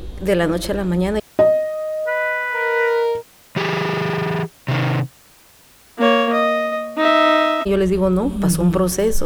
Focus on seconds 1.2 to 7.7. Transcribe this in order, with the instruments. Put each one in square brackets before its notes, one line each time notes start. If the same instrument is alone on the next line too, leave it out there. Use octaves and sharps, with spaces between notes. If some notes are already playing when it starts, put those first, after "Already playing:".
[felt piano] D#5
[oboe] B4
[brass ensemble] A#4
[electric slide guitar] E3 G4 G#4
C3 D#3
[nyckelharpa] A#3 C#5
D#5
D#4 E5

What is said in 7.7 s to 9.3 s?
Yo les digo, no, pasó un proceso.